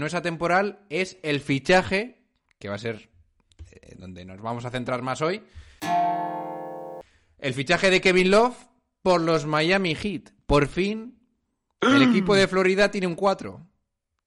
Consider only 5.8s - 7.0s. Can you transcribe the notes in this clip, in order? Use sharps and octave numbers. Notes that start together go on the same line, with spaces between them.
D#3 F3 A3